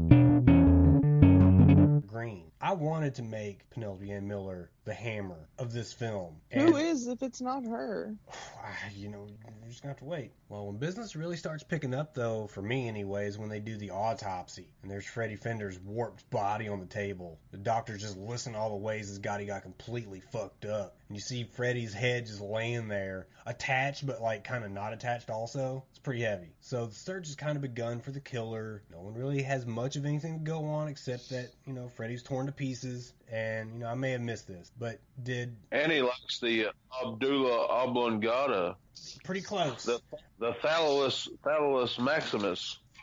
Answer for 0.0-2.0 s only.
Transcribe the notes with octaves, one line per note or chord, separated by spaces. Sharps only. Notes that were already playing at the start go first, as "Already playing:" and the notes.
Already playing: E2
B2 D4
B2
E2 C#4
E2
D3
D3
F#2 C#4
F#2
D3 B3
C#4
D3 D4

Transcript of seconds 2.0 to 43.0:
Green. I wanted to make Penelope Ann Miller the hammer of this film. Who is if it's not her? you know, you're just gonna have to wait. Well, when business really starts picking up, though, for me anyways, when they do the autopsy and there's Freddie Fender's warped body on the table, the doctors just listen all the ways this guy got completely fucked up, and you see Freddie's head just laying there, attached but like kind of not attached. Also, it's pretty heavy. So the search has kind of begun for the killer. No one really has much of anything to go on except that you know Freddie's torn to pieces, and you know I may have missed this, but did And he likes the Abdullah oblongata, pretty close. the the Thalamus Thalamus Maximus.